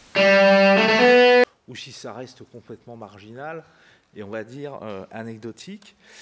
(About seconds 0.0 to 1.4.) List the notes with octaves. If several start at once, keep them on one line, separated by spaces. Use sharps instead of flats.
G3
A3
A3
B3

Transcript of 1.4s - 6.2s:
ou si ça reste complètement marginal et on va dire euh, anecdotique?